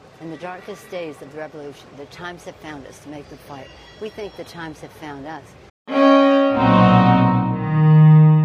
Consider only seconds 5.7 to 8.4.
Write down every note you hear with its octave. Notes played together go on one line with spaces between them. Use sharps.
C#4 D#5 G5
B1 A#2 C4 D#4 F#4
D#3